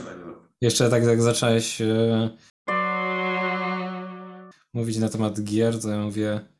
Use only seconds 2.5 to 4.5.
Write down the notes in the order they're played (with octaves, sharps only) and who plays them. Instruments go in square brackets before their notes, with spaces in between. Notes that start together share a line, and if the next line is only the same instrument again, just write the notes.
[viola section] F#3 [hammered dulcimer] D5 [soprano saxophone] C6